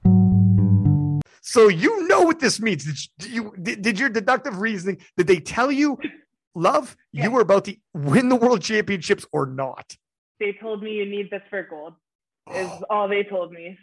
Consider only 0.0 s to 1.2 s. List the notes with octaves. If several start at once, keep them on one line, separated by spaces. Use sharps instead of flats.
G#2 F#3
G#2
G2
D3